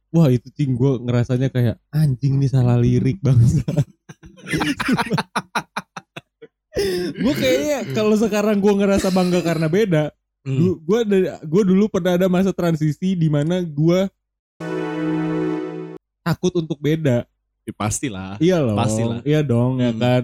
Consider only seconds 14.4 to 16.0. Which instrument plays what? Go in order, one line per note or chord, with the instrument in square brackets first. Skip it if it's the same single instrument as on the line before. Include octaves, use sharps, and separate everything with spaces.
[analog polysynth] E3 D#4 F#4 A4 B4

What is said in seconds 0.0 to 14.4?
Wah itu cing gue ngerasanya kayak anjing nih salah lirik bangsa. gue kayaknya kalau sekarang gue ngerasa bangga karena beda. Hmm. Gua dari gua dulu pernah ada masa transisi di mana gua